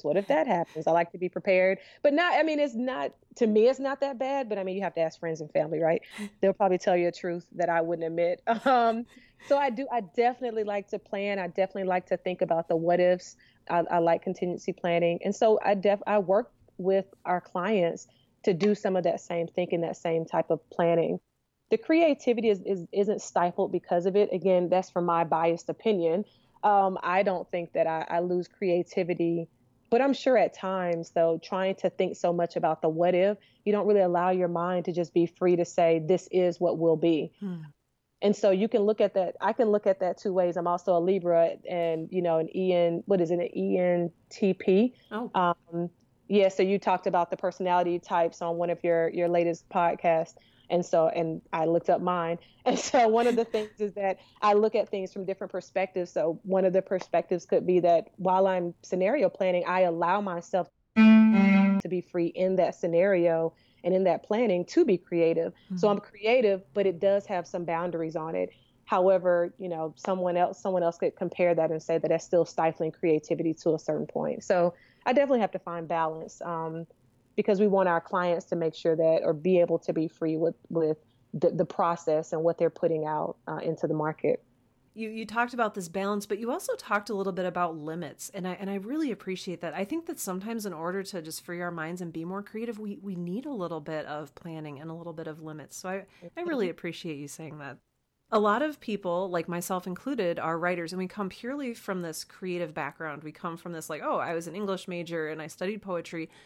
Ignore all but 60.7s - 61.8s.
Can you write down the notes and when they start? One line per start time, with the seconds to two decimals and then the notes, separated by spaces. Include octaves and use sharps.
60.97 A3
61.33 G3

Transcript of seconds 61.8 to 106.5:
to be free in that scenario and in that planning to be creative. Mm-hmm. So, I'm creative, but it does have some boundaries on it. However, you know, someone else, someone else could compare that and say that that's still stifling creativity to a certain point. So, I definitely have to find balance. Um, because we want our clients to make sure that or be able to be free with with the, the process and what they're putting out uh, into the market. You, you talked about this balance, but you also talked a little bit about limits, and I and I really appreciate that. I think that sometimes in order to just free our minds and be more creative, we we need a little bit of planning and a little bit of limits. So I I really appreciate you saying that a lot of people, like myself included, are writers, and we come purely from this creative background. We come from this, like, oh, I was an English major and I studied poetry.